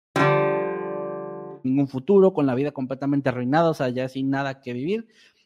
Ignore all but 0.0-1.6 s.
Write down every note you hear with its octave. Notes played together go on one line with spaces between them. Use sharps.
D3 F3 G3